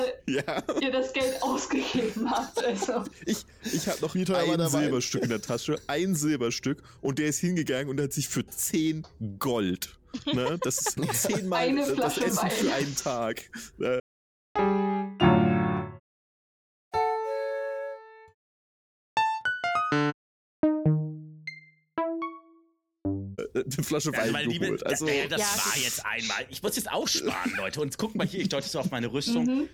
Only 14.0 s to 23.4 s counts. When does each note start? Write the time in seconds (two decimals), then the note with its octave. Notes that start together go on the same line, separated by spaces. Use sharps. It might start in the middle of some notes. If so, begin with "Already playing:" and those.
14.55 G3 G#4
15.20 F#2 A2 D3 F4 F7
16.94 A4 F#5
17.25 C#5
19.17 A5
19.45 F#6
19.64 F5
19.75 D#6
19.92 D3
20.63 D#4
20.86 D#3
21.47 C7
21.98 E4
22.22 C#6
23.05 G2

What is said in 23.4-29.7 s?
eine Flasche Also, Wein Liebe, geholt. Also, äh, das Ja, war das- jetzt einmal. Ich muss jetzt auch sparen, Leute. Und guck mal hier, ich deute so auf meine Rüstung.